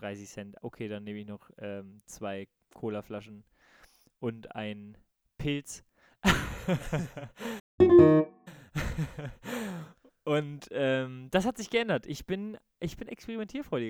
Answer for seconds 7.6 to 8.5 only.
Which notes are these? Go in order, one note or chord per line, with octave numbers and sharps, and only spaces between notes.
F#4
F4
D#3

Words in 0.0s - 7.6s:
30 Cent. Okay, dann nehme ich noch ähm, zwei Colaflaschen und ein Pilz.